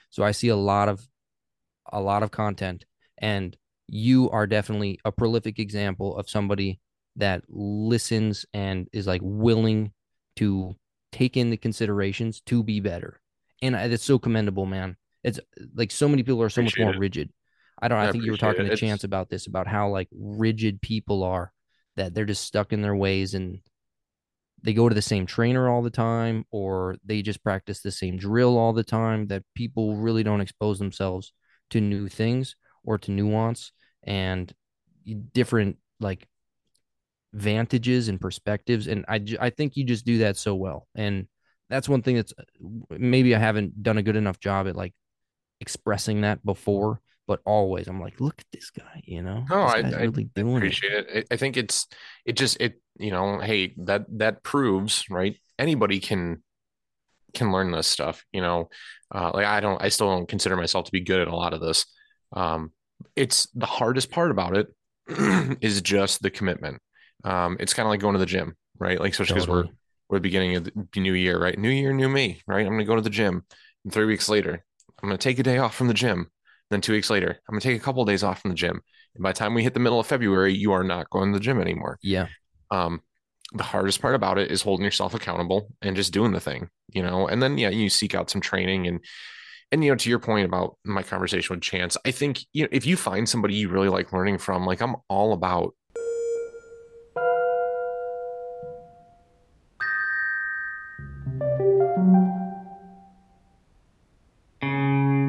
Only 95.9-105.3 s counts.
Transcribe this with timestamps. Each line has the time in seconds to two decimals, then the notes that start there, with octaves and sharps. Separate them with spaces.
95.96 A#4
97.16 B4 F5 F6
99.80 D#6 G6 A6 A#6
100.99 C#2
101.26 C3
101.41 D5
101.60 G4
101.80 F5
101.97 F#3
102.14 G5
104.62 C#3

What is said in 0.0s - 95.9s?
So I see a lot of a lot of content. And you are definitely a prolific example of somebody that listens and is like willing to take in the considerations to be better. And it's so commendable, man. It's like so many people are so appreciate much more it. rigid. I don't. I, I think you were talking it. to it's... Chance about this, about how like rigid people are, that they're just stuck in their ways and they go to the same trainer all the time or they just practice the same drill all the time that people really don't expose themselves to new things or to nuance and different like vantages and perspectives and I I think you just do that so well and that's one thing that's maybe I haven't done a good enough job at like expressing that before but always I'm like, look at this guy, you know. No, I, really I appreciate it. it. I think it's it just it you know, hey, that that proves right. Anybody can can learn this stuff, you know. Uh, like I don't, I still don't consider myself to be good at a lot of this. Um, it's the hardest part about it is just the commitment. Um, it's kind of like going to the gym, right? Like especially because totally. we're we're the beginning of the new year, right? New year, new me, right? I'm going to go to the gym. And three weeks later, I'm going to take a day off from the gym. Then two weeks later, I'm gonna take a couple of days off from the gym. And by the time we hit the middle of February, you are not going to the gym anymore. Yeah. Um, the hardest part about it is holding yourself accountable and just doing the thing, you know. And then yeah, you seek out some training and and you know, to your point about my conversation with Chance, I think you know if you find somebody you really like learning from, like I'm all about